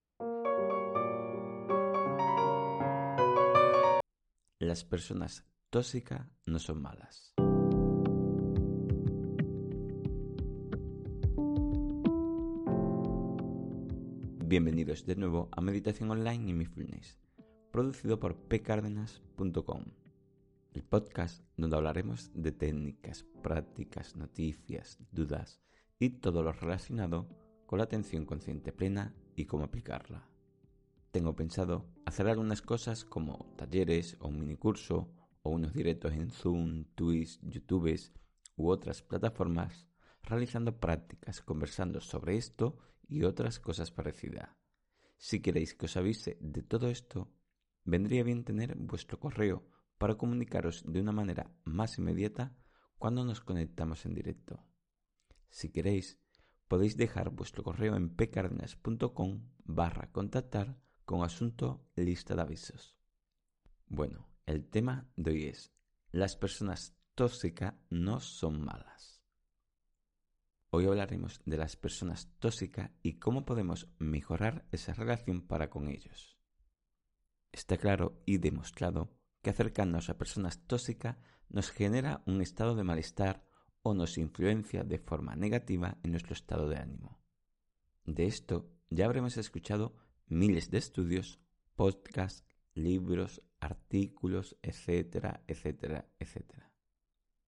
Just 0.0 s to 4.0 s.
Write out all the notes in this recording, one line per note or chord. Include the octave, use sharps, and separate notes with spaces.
A#3
C#5 C#6
G3
C#5 C#6
A#2 D5 D6
G3
G3 C#5 C#6
C#5 C#6
C#3
A#5
B5
A#4 A#5
C#3
C#3
B2 B4 B5
C#5 C#6
B2 D5 D6
C#5 C#6
A#5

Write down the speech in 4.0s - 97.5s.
Las personas tóxicas no son malas. Bienvenidos de nuevo a Meditación Online y Mindfulness, producido por pcardenas.com, el podcast donde hablaremos de técnicas, prácticas, noticias, dudas y todo lo relacionado con la atención consciente plena y cómo aplicarla. Tengo pensado hacer algunas cosas como talleres o un minicurso o unos directos en Zoom, Twitch, YouTube u otras plataformas realizando prácticas conversando sobre esto y otras cosas parecidas. Si queréis que os avise de todo esto, vendría bien tener vuestro correo para comunicaros de una manera más inmediata cuando nos conectamos en directo. Si queréis, podéis dejar vuestro correo en pcardenas.com barra contactar con asunto lista de avisos. Bueno, el tema de hoy es las personas tóxicas no son malas. Hoy hablaremos de las personas tóxicas y cómo podemos mejorar esa relación para con ellos. Está claro y demostrado que acercarnos a personas tóxicas nos genera un estado de malestar o nos influencia de forma negativa en nuestro estado de ánimo. De esto ya habremos escuchado miles de estudios, podcasts, libros, artículos, etcétera, etcétera, etcétera.